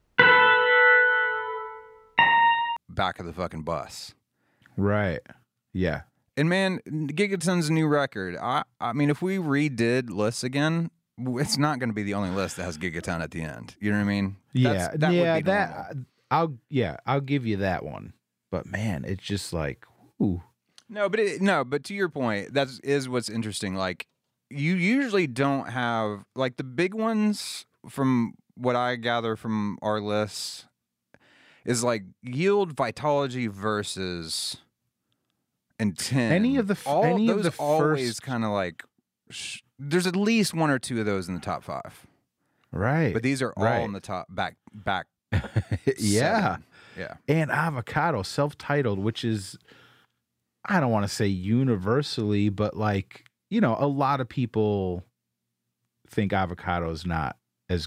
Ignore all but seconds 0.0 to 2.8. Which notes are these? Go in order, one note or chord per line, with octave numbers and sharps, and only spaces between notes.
A4 B4
A#5